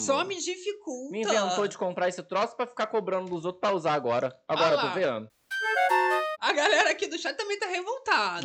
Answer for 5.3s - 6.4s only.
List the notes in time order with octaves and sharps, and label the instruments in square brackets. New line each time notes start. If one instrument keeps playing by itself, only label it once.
[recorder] G6
[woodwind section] A4
C#5 F5 F#5
[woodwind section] F#4 C5 A5 [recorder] A#5
[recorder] D#5